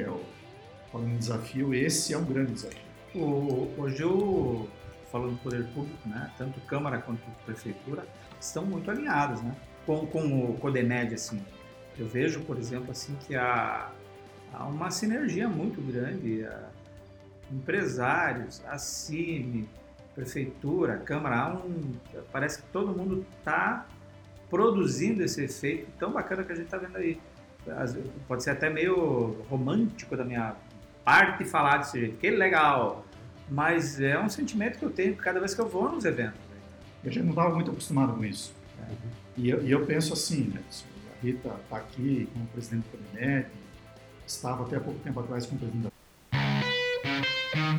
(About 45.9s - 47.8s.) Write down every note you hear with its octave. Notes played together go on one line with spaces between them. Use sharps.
C#2
B4
C#3
C5
D#3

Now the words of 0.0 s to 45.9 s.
é o, falando desafio, esse é um grande desafio. Hoje, o, falando do poder público, né, tanto Câmara quanto Prefeitura estão muito alinhados né, com, com o CODEMED. Assim. Eu vejo, por exemplo, assim, que há, há uma sinergia muito grande. A, empresários, a CIMI, Prefeitura, Câmara, um, parece que todo mundo está produzindo esse efeito tão bacana que a gente está vendo aí. Pode ser até meio romântico da minha parte falar desse jeito, que legal, mas é um sentimento que eu tenho cada vez que eu vou nos eventos. A gente não estava muito acostumado com isso. Uhum. E, eu, e, eu, penso assim, né, a Rita está aqui como presidente do Cabinet, estava até há pouco tempo atrás como presidente da